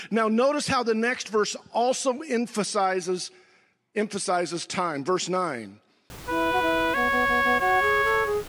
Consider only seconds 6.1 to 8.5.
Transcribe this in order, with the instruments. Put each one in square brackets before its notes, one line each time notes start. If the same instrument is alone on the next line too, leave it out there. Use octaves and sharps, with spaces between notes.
[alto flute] E4 [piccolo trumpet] B4
[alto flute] F#4
E4
[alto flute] B3 [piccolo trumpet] C#5
[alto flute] B3
B3
B3
[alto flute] F#4 [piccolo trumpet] C#5
[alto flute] G#4
A4
G#4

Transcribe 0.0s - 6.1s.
Now notice how the next verse also emphasizes, emphasizes time. Verse nine.